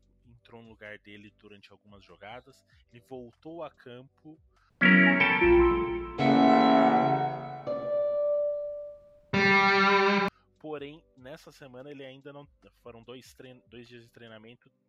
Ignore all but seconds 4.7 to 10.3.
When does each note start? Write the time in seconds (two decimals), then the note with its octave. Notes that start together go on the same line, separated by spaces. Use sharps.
4.81 F#3 B3 C#4 E4 A#4
5.06 G#5 C#7
5.20 A4 G5 A5 B5
5.39 A#1 F4 A#5
5.59 C6 E6
6.19 A1 C#3 A#3 E5 F#5
7.67 D5
9.34 G3